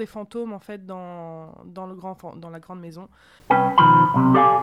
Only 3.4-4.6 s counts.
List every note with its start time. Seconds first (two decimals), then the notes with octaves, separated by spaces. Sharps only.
3.50 C2 C#4 B4 G5
3.78 B2 D#3 F3 B5
4.14 B1 C3
4.34 G4 A4 D5 F5 F#5 G#5